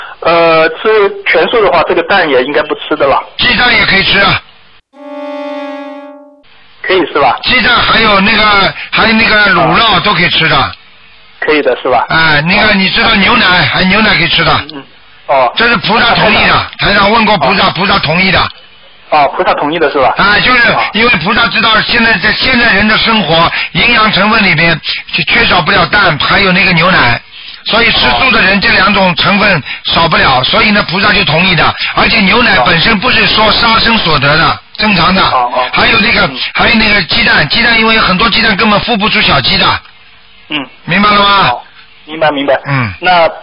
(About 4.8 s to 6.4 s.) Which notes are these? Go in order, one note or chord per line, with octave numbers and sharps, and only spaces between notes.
C#4 D4